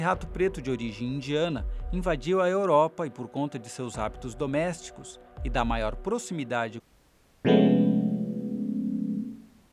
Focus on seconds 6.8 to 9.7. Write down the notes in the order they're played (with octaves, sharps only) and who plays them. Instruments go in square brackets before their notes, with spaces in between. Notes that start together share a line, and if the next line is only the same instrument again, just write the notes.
[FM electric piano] C3 F3 G#3 A3 B3 C#4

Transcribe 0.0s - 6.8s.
rato preto de origem indiana invadiu a Europa e, por conta de seus hábitos domésticos e da maior proximidade